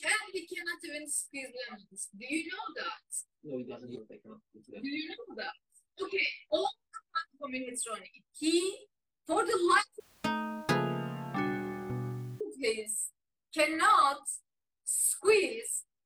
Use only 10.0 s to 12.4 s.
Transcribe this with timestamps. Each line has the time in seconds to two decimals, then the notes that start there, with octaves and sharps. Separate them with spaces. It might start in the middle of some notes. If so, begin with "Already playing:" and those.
10.24 A3 D#4
10.69 C#3 F3 A3 A#3 G#4 B4 F7
11.34 E1 G3 D4 F#4
11.90 B2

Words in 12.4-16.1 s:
of his, cannot squeeze